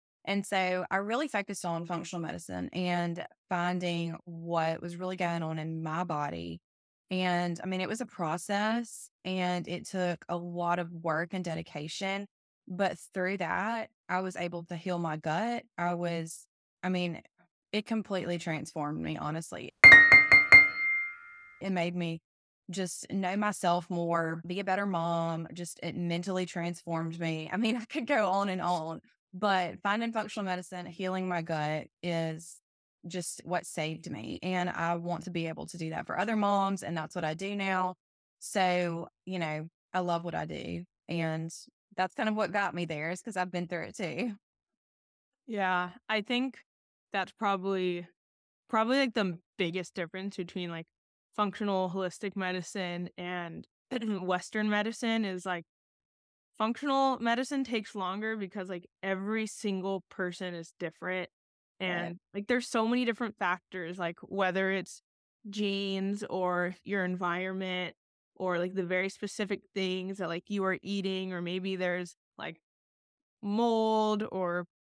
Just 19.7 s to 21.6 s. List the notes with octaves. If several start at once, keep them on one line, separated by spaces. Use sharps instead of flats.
C7
A#6
C7
C7
C7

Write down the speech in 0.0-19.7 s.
And so I really focused on functional medicine and finding what was really going on in my body. And I mean, it was a process and it took a lot of work and dedication. But through that, I was able to heal my gut. I was, I mean, it completely transformed me, honestly.